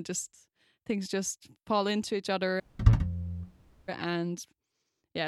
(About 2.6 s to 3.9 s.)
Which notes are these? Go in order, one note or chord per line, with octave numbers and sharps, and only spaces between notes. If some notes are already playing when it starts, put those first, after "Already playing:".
G#2
A2
D3
F2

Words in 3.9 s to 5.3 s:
and yeah,